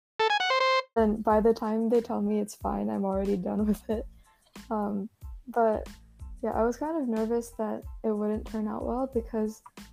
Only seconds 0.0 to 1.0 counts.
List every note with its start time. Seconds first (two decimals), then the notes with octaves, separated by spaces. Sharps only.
0.20 A4
0.30 G#5
0.40 F#5
0.50 C5
0.60 C5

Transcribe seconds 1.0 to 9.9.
then by the time they tell me it's fine, I'm already done with it. Um, but yeah, I was kind of nervous that it wouldn't turn out well because